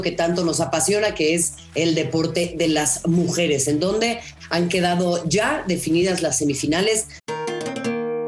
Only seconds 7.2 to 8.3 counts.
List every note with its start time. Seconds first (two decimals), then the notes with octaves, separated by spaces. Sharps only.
7.28 D#3 A#4
7.47 D#3 F4
7.61 D#4
7.66 D#2 C4
7.76 C4
7.84 D#3 A#3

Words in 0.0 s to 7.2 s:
que tanto nos apasiona, que es el deporte de las mujeres, en donde han quedado ya definidas las semifinales